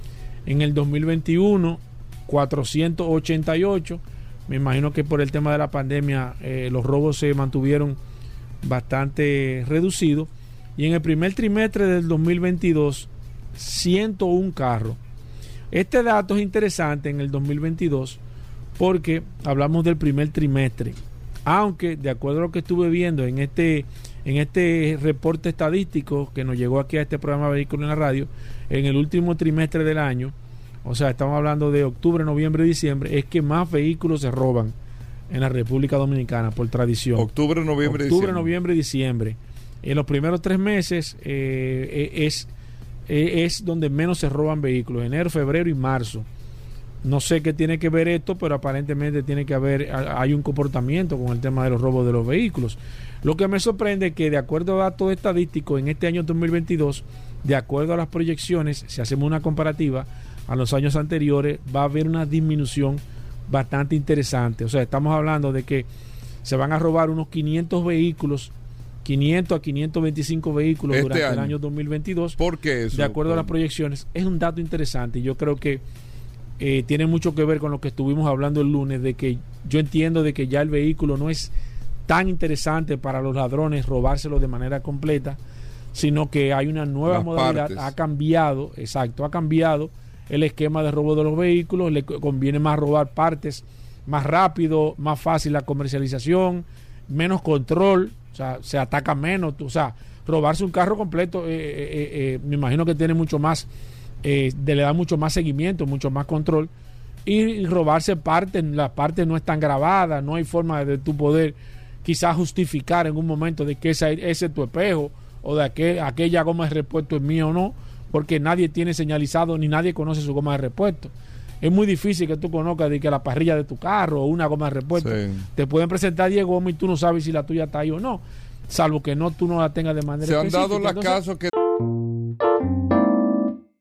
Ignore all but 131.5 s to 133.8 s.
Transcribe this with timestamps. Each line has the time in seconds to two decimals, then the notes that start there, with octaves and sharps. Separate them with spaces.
131.53 F4 A4
131.80 A#2
132.40 F4 A4 A#4 D5
132.60 F#2 C4
132.91 G#3 A#3 C4 D#4 E4 D5